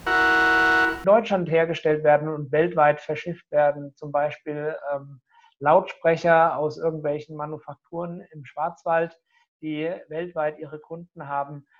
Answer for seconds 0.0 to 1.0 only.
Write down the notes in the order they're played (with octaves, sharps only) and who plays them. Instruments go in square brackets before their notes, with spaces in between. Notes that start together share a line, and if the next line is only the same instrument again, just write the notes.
[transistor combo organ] E4 F#4 A#4 F#5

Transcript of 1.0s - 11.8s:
Deutschland hergestellt werden und weltweit verschifft werden. Zum Beispiel ähm, Lautsprecher aus irgendwelchen Manufakturen im Schwarzwald, die weltweit ihre Kunden haben,